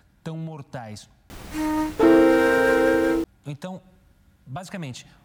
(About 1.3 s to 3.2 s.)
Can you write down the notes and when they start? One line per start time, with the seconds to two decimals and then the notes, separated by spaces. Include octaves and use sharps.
1.53 D#4
2.00 C4 E4 A4 A#4 C5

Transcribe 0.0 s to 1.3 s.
tão mortais.